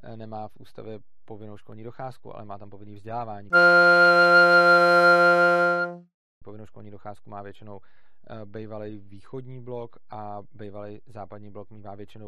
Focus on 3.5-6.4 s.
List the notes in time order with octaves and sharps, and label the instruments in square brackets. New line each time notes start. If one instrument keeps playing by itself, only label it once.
[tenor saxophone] F3 [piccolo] F6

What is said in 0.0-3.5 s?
nemá v ústavě povinnou školní docházku, ale má tam povinný vzdělávání.